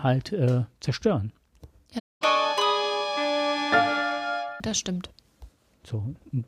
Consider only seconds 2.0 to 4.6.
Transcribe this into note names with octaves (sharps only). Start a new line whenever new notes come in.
D4 A4 D5 D#5 G#5 C#6
G#4 B5 D#6
D4
F5 F6 A6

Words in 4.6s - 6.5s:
das stimmt. So.